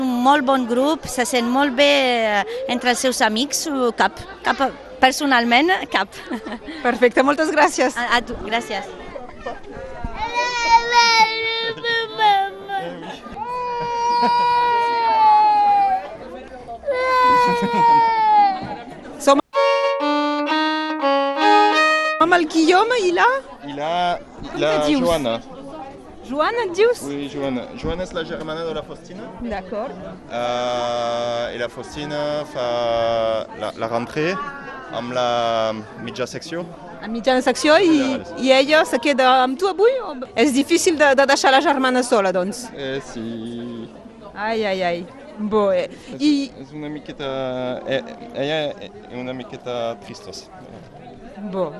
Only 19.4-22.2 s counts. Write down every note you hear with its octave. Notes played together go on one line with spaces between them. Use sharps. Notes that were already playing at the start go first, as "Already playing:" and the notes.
A#4 C#5
D4
D#4
C#4
D#4 G#4
D#5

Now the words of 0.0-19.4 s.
un molt bon grup, se sent molt bé eh, entre els seus amics, cap, cap, personalment, cap. Perfecte, moltes gràcies. A, a tu, gràcies. Som